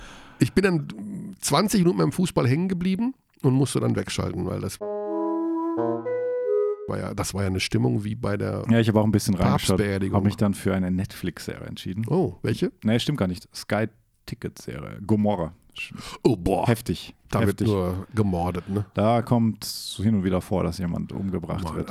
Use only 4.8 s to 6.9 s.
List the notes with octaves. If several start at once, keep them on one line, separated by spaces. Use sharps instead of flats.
G#3
E4
A#2
B4
G#4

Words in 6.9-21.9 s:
war ja, das war ja eine Stimmung wie bei der. ja, ich habe auch ein bisschen reingeschaut. Habe mich dann für eine Netflix-Serie entschieden. Oh, welche? Nee, stimmt gar nicht. Sky Ticket-Serie. Gomorra. Oh, boah. Heftig. Da wird heftig. nur gemordet, ne? Da kommt so hin und wieder vor, dass jemand umgebracht wird.